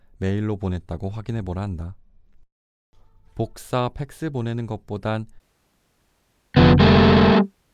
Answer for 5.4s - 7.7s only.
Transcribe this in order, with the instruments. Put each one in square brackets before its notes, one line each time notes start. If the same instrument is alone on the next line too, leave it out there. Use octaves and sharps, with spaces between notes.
[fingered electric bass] F1 D3 [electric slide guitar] F3 B3
[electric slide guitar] G3 A3 A#3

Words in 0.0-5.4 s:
메일로 보냈다고 확인해 보라 한다. 복사, 팩스 보내는 것보단